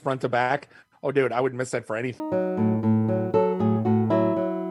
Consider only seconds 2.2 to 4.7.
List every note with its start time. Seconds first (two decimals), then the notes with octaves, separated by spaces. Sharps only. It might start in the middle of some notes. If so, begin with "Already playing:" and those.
Already playing: D#4
2.32 F#3
2.57 A2
2.83 A2
3.08 F#3
3.34 F#3 A4
3.59 A2 G#4
3.85 A2 F#4
4.10 F#3 E4
4.36 F#3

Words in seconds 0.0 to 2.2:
front to back. Oh, dude, I wouldn't miss that for anything.